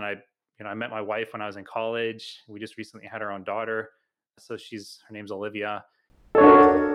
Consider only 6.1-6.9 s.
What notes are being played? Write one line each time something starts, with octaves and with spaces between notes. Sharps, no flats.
D4 F#4 A4 A#4 C#5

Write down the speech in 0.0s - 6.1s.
And I, you know, I met my wife when I was in college. We just recently had our own daughter. So she's, her name's Olivia.